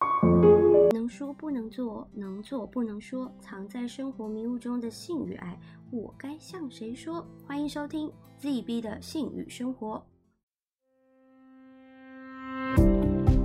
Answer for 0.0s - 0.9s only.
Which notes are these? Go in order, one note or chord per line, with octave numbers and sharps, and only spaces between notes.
C#6
F2
G#4
F3
D5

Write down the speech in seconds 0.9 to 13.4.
能说不能做，能做不能说，藏在生活迷雾中的性与爱，我该向谁说？欢迎收听 ZB 的性与生活。